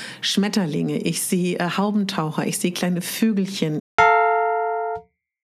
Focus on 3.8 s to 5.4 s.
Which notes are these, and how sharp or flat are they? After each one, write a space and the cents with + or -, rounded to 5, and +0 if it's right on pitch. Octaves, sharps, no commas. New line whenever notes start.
A4 +0 F5 +0 A#5 -20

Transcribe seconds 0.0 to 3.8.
Schmetterlinge, ich sehe äh, Haubentaucher, ich sehe kleine Vögelchen.